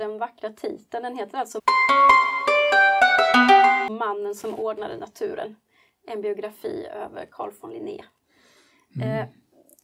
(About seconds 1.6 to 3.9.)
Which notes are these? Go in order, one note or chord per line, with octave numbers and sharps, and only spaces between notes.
C6
C#4
C6
D5
G5
F#5
E5
B3
G4
C6